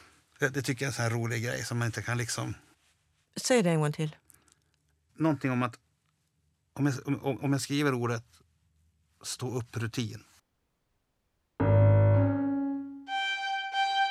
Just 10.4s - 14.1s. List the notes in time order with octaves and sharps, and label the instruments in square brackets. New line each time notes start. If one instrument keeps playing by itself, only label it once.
[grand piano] G#1
C#4
[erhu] G5
G5